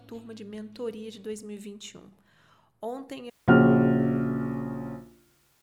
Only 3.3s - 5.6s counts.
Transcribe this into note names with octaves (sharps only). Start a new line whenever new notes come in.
A#1 C#3 F#4 F6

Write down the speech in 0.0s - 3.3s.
turma de mentoria de 2021. Ontem